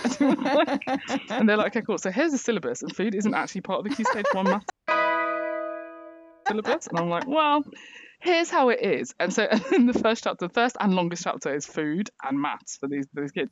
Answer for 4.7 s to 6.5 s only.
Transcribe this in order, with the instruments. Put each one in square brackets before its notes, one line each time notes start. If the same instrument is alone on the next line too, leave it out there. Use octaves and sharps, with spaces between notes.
[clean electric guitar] E4 B4 [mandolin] D#5 B5